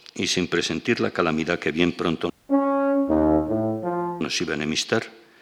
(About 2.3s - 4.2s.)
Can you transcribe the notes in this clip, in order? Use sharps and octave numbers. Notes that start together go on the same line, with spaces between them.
C#4
D#2
A2
F3